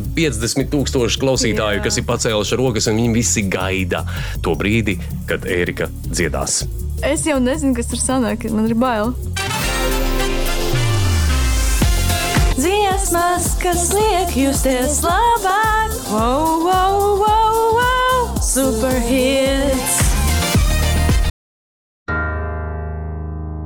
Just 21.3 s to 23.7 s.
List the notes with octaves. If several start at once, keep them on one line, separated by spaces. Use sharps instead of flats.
G#1 D#2 E6 F6 A#6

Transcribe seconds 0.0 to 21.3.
50,000 klausītāju, Jā. kas ir pacēluši rokas, un viņi visi gaida to brīdi, kad Ērika dziedās. Es jau nezinu, kas tur sanāk, man ir bail. Dziesmas, kas liek justies labāk, wow, wow, wow, wow, superhits!